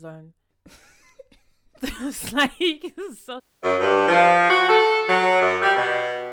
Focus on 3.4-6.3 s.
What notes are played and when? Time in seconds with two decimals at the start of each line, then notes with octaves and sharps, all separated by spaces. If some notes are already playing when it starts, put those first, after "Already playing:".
3.63 F#2
3.81 G2
4.08 F3
4.50 F#4
4.68 A4
5.09 F#3
5.41 F#2
5.62 G3
5.77 B2